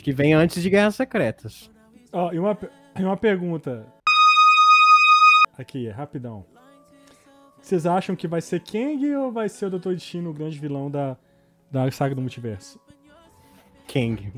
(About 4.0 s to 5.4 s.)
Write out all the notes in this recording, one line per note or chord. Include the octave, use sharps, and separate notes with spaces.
D#6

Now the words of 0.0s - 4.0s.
que vem antes de Guerras Secretas. Ó, oh, e uma, e uma pergunta